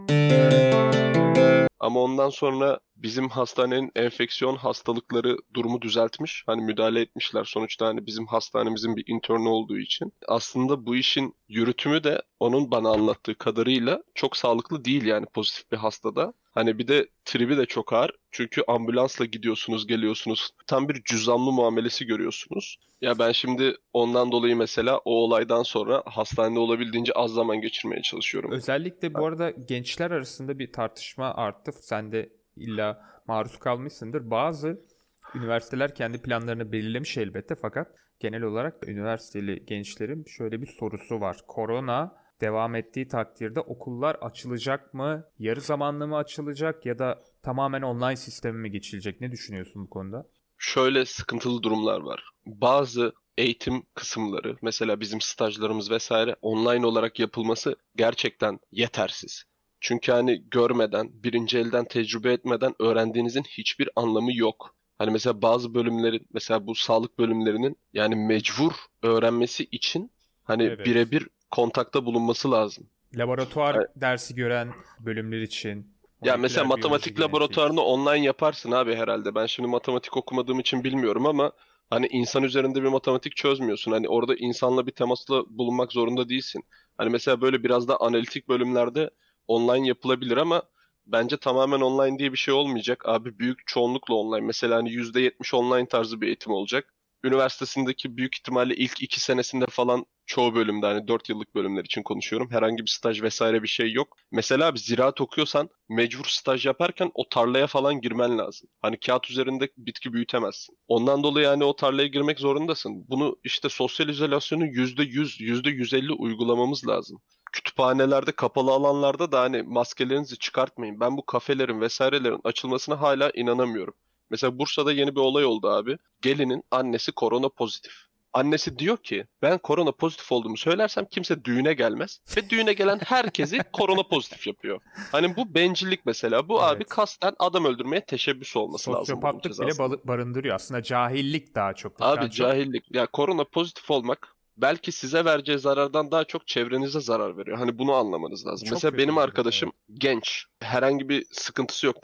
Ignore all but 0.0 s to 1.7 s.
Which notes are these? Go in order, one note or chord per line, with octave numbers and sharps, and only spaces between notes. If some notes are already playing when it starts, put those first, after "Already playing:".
Already playing: G3
D3
C3
C3
A3
A3 D5
E3
C3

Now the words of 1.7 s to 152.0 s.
Ama ondan sonra bizim hastanenin enfeksiyon hastalıkları durumu düzeltmiş. Hani müdahale etmişler sonuçta hani bizim hastanemizin bir interni olduğu için. Aslında bu işin yürütümü de onun bana anlattığı kadarıyla çok sağlıklı değil yani pozitif bir hastada. Hani bir de tribi de çok ağır. Çünkü ambulansla gidiyorsunuz, geliyorsunuz. Tam bir cüzdanlı muamelesi görüyorsunuz. Ya ben şimdi ondan dolayı mesela o olaydan sonra hastanede olabildiğince az zaman geçirmeye çalışıyorum. Özellikle bu arada gençler arasında bir tartışma arttı. Sen de illa maruz kalmışsındır. Bazı Üniversiteler kendi planlarını belirlemiş elbette fakat genel olarak üniversiteli gençlerin şöyle bir sorusu var. Korona devam ettiği takdirde okullar açılacak mı? Yarı zamanlı mı açılacak ya da tamamen online sisteme mi geçilecek? Ne düşünüyorsun bu konuda? Şöyle sıkıntılı durumlar var. Bazı eğitim kısımları, mesela bizim stajlarımız vesaire online olarak yapılması gerçekten yetersiz. Çünkü hani görmeden, birinci elden tecrübe etmeden öğrendiğinizin hiçbir anlamı yok. Hani mesela bazı bölümlerin, mesela bu sağlık bölümlerinin yani mecbur öğrenmesi için hani Evet. birebir kontakta bulunması lazım. Laboratuvar Evet. dersi gören bölümler için. Ya mesela matematik laboratuvarını online yaparsın abi herhalde. Ben şimdi matematik okumadığım için bilmiyorum ama hani insan üzerinde bir matematik çözmüyorsun. Hani orada insanla bir temasla bulunmak zorunda değilsin. Hani mesela böyle biraz da analitik bölümlerde online yapılabilir ama bence tamamen online diye bir şey olmayacak. Abi büyük çoğunlukla online. Mesela hani %70 online tarzı bir eğitim olacak. Üniversitesindeki büyük ihtimalle ilk iki senesinde falan çoğu bölümde hani 4 yıllık bölümler için konuşuyorum. Herhangi bir staj vesaire bir şey yok. Mesela bir ziraat okuyorsan mecbur staj yaparken o tarlaya falan girmen lazım. Hani kağıt üzerinde bitki büyütemezsin. Ondan dolayı yani o tarlaya girmek zorundasın. Bunu işte sosyal izolasyonu %100, %150 uygulamamız lazım. Kütüphanelerde, kapalı alanlarda da hani maskelerinizi çıkartmayın. Ben bu kafelerin vesairelerin açılmasına hala inanamıyorum. Mesela Bursa'da yeni bir olay oldu abi. Gelinin annesi korona pozitif. Annesi diyor ki ben korona pozitif olduğumu söylersem kimse düğüne gelmez. Ve düğüne gelen herkesi korona pozitif yapıyor. Hani bu bencillik mesela. Bu Evet. abi kasten adam öldürmeye teşebbüs olması lazım. Sosyopatlık bile barındırıyor. Aslında cahillik daha çok. Abi çok- cahillik. Ya korona pozitif olmak belki size vereceği zarardan daha çok çevrenize zarar veriyor. Hani bunu anlamanız lazım. Çok Mesela benim durum, arkadaşım genç. Herhangi bir sıkıntısı yok.